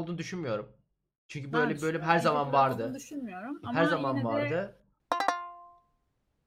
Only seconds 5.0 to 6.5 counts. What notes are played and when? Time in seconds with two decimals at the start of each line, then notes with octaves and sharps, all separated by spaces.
5.12 F4
5.20 G4
5.28 F4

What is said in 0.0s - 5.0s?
olduğunu düşünmüyorum. Çünkü böyle bir bölüm her zaman vardı. Düşünmüyorum. Ama Her zaman de vardı.